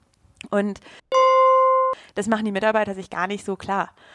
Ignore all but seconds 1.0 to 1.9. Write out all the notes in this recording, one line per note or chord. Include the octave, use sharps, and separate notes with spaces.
C5 C6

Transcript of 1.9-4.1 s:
das machen die Mitarbeiter sich gar nicht so klar.